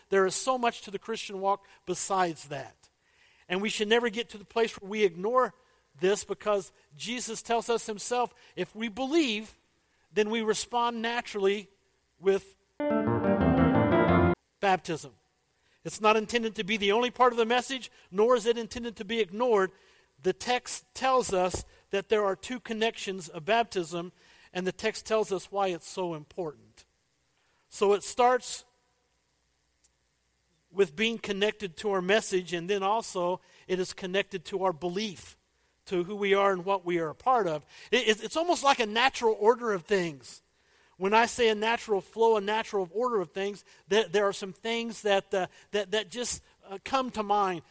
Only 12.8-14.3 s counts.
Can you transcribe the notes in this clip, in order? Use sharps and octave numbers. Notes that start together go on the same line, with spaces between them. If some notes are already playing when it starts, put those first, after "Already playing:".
Already playing: D4
A3
A#2
G3 A#3
E2 C4
E3 A#3 C4
A2 D4
F3 A#3 E4
F2 F4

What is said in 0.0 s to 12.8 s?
There is so much to the Christian walk besides that. And we should never get to the place where we ignore this because Jesus tells us himself if we believe, then we respond naturally with